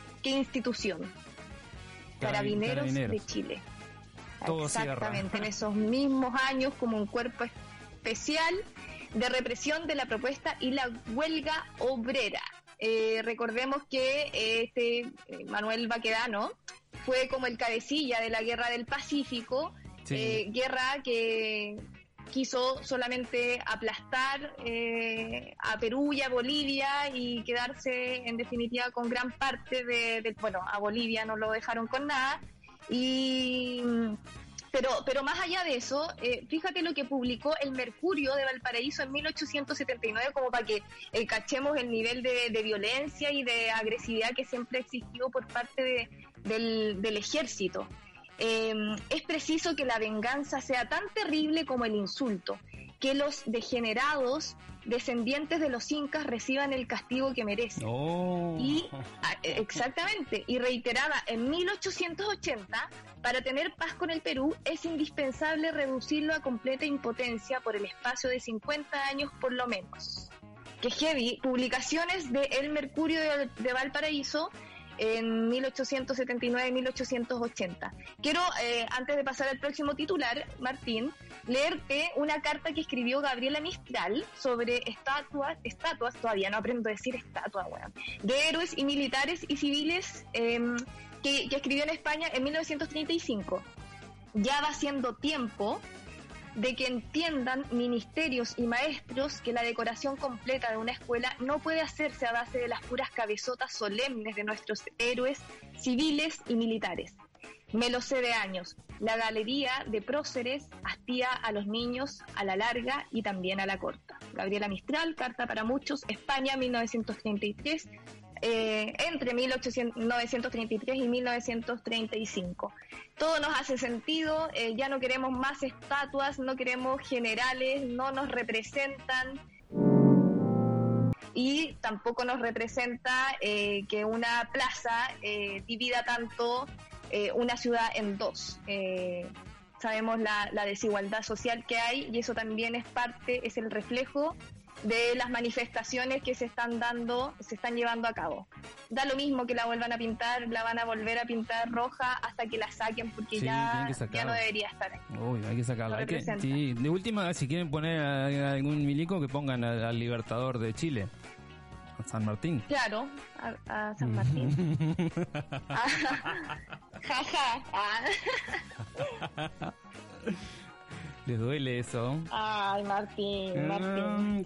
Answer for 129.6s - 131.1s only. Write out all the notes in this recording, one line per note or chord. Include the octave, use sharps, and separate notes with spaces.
C#3 F3 F#3 G#3 A#3 D4
A#2 E3 G3 C4